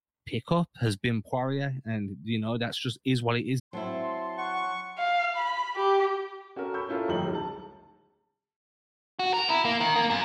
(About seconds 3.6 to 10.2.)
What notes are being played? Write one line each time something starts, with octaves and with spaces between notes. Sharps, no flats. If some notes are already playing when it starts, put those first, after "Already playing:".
F#3 C4 E4 A5 C6
F#5 C#6
F5
B5
G4
C#4 F#4 A4 A#4
B5 C#6 E6 G6
C#4 E4 F4 A4 A#4
G1 D#2 F3 A3 D#4 F#7
D1 C#2
A5
F#4
A#4
E4
A#3
D#3
A#3
F#2